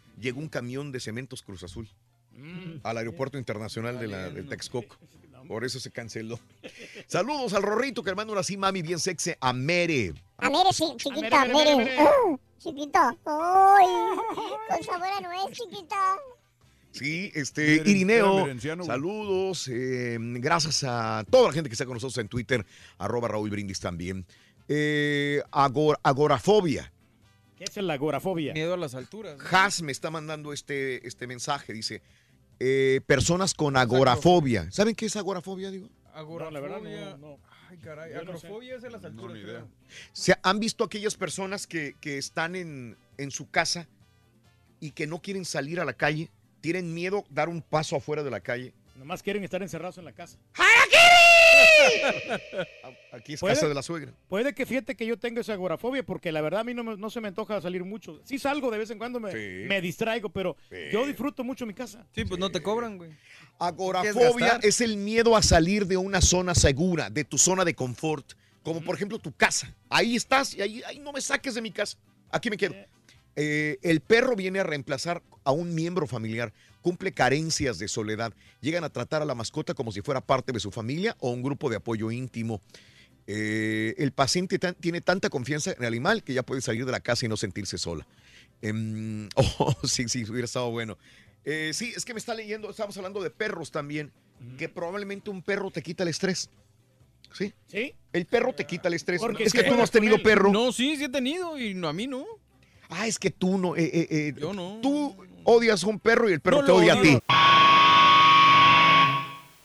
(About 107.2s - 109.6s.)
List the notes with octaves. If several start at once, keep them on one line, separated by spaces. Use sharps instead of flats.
C#3 E3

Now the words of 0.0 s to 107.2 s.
Llegó un camión de cementos Cruz Azul Mm. al aeropuerto internacional de, la, de Texcoco. Por eso se canceló. Saludos al Rorrito que le manda una así, mami, bien sexy, a Mere. A Mere, chi- chiquita, A Mere, Mere, Mere. Mere. Uh, chiquita. Uy, con sabor a nuez, chiquita. Sí, este, Meren- Irineo, saludos. eh, gracias a toda la gente que está con nosotros en Twitter, arroba Raúl Brindis también. Eh, agor- agorafobia. ¿Qué es la agorafobia? Miedo a las alturas. ¿no? Has me está mandando este, este mensaje, dice, eh, personas con agorafobia. ¿Saben qué es agorafobia, digo? Agorafobia. No, la verdad, no, no. Ay, caray. Yo no sé. Agrofobia es de las alturas. ni idea. creo. ¿Se han visto aquellas personas que, que están en, en su casa y que no quieren salir a la calle? Tienen miedo dar un paso afuera de la calle. Nomás quieren estar encerrados en la casa. Aquí es ¿Puede? casa de la suegra. Puede que fíjate que yo tenga esa agorafobia porque la verdad a mí no, me- no se me antoja salir mucho. Sí salgo de vez en cuando, me, Sí. me distraigo, pero Sí. yo disfruto mucho mi casa. Sí, pues no te cobran, güey. Agorafobia es el miedo a salir de una zona segura, de tu zona de confort, como por ejemplo tu casa. Ahí estás y ahí, ahí no me saques de mi casa. Aquí me quedo. Eh, el perro viene a reemplazar a un miembro familiar, cumple carencias de soledad, llegan a tratar a la mascota como si fuera parte de su familia o un grupo de apoyo íntimo. Eh, el paciente tan- tiene tanta confianza en el animal que ya puede salir de la casa y no sentirse sola. Em, oh, sí, sí, hubiera estado bueno. Eh, sí, es que me está leyendo, estamos hablando de perros también, que probablemente un perro te quita el estrés. ¿Sí? Sí. El perro te quita el estrés. Porque es que tú no has tenido él. perro. No, sí, sí he tenido y no, a mí no. Ah, es que tú no. eh, eh, eh, Yo no. Tú odias a un perro y el perro no te odia a ti.